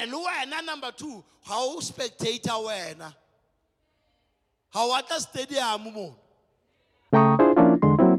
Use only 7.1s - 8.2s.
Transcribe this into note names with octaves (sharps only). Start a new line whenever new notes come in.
C#3 A3 G5 A#5 C#6 D#6
D4 E4 F4 G#4 C5
F3 A#3 C#4 D4 E4 F4
E2 D3 G#3 C6
F#3 A#3 C4 E4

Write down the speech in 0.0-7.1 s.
wena number 2, how spectator wena. Ha wa tla stadium mo.